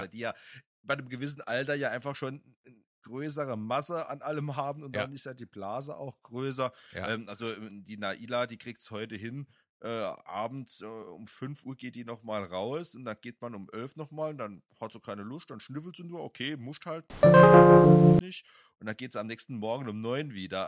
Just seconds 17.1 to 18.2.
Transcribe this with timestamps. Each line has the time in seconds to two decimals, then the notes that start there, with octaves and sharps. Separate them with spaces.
17.23 D3 F3 D5
17.34 C5
17.43 G#4
17.54 F4
17.83 D3 F3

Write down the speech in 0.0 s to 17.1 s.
weil die ja bei einem gewissen Alter ja einfach schon größere Masse an allem haben und ja. dann ist ja die Blase auch größer. Ja. Ähm, also die Naila, die kriegt's heute hin. Äh, abends äh, um 5 Uhr geht die nochmal raus und dann geht man um 11 nochmal und dann hat sie keine Lust, dann schnüffelt sie nur, okay, muscht halt